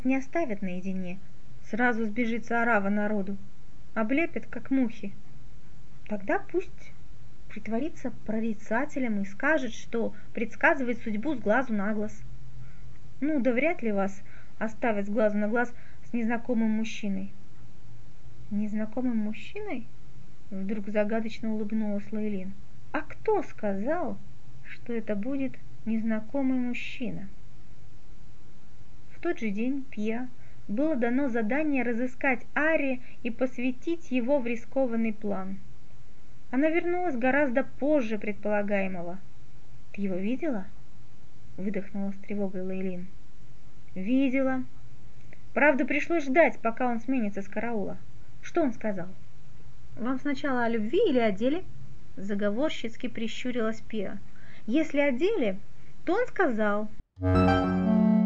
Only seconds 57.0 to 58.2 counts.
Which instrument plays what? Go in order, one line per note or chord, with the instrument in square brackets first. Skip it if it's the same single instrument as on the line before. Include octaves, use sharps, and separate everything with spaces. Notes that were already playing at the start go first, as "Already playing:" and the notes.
[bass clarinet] F#2
[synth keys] G#1 F#3 E6
G5
F#3
[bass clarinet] A3